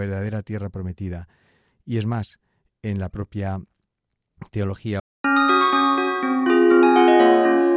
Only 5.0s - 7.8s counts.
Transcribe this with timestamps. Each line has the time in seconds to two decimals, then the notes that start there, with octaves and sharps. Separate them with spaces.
5.24 C#4 F6
5.36 D#6
5.48 F#4 D#6
5.61 C#6
5.73 C#4 D#6
5.98 F#4
6.23 C4
6.46 F4 G#4
6.70 C4 F6
6.83 G#5
6.96 F4 G#4 F#5
7.08 D#5
7.20 A#3 C#5
7.45 C#4 F4